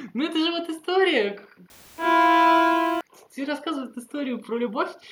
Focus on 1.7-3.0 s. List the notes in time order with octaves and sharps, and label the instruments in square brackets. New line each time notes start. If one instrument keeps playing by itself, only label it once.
[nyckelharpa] E4 F4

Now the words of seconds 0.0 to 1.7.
Ну, это же вот история,